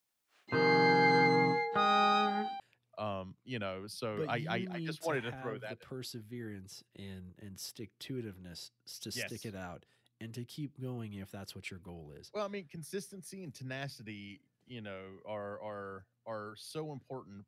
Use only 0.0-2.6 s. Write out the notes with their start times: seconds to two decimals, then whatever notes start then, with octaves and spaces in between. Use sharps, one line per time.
0.52 C3 D#3 F3 A#4 G#5 G6 C7
1.76 G#3 G5 D#6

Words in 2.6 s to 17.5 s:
Um, you know, so But I, I, I just wanted to, throw that. the perseverance and and stick to itiveness to Yes. stick it out and to keep going if that's what your goal is. Well, I mean, consistency and tenacity, you know, are are are so important.